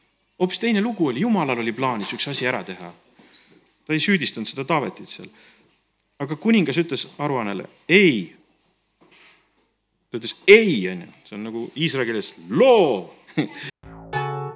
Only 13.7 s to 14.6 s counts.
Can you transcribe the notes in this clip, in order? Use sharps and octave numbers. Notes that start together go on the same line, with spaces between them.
A1
C#3 F#4 A4 G#5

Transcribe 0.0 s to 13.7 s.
hoopis teine lugu oli, jumalal oli plaanis üks asi ära teha. ta ei süüdistanud seda Taavetit seal. aga kuningas ütles aruannele, ei. ta ütles ei, on ju, see on nagu iisraeli keeles loo